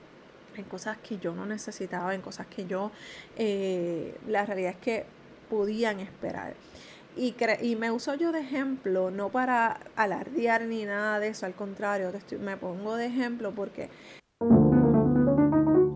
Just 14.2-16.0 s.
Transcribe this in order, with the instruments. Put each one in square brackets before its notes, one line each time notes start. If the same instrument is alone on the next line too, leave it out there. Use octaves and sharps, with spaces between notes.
[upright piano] A#3
D2 D3 F3 A3
A#3
B3
A#3
A3
B3
B3
C#4
D4
D#4
D#4
F#4